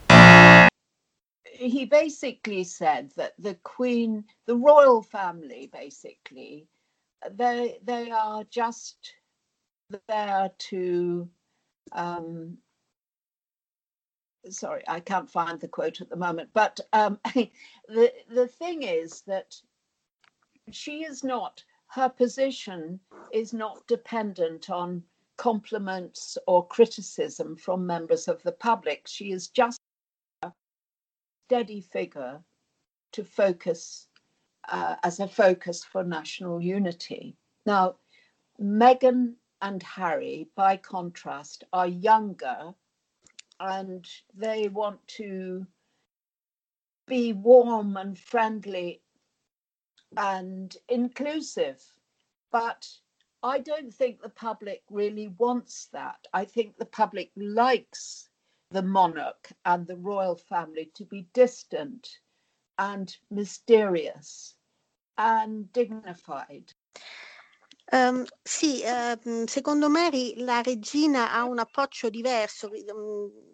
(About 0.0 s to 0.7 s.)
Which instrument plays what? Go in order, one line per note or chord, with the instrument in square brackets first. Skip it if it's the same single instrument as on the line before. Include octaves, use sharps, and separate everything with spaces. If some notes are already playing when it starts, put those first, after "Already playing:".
[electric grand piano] A#1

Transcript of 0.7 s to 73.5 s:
he basically said that the queen the royal family basically they they are just there to um, sorry, I can't find the quote at the moment, but um, the the thing is that she is not her position is not dependent on compliments or criticism from members of the public. She is just a steady figure to focus uh, as a focus for national unity. Now, Meghan and Harry, by contrast, are younger and they want to be warm and friendly and inclusive. But I don't think the public really wants that. I think the public likes the monarch and the royal family to be distant and mysterious and dignified. Um, sì, uh, secondo me la regina ha un approccio diverso um,